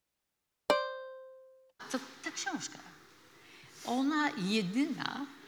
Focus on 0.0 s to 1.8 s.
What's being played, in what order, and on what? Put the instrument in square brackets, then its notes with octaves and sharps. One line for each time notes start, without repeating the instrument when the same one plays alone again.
[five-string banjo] C5 [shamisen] D5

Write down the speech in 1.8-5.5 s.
to ta książka. Ona jedyna,